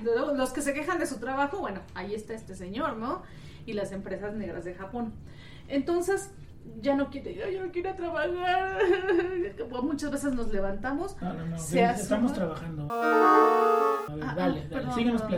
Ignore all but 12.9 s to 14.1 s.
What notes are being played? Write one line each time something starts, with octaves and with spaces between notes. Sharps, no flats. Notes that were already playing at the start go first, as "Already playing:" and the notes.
Already playing: A#3
D#4 A#4
A4
F#4 G#4
A4
A#3
G#4
C#4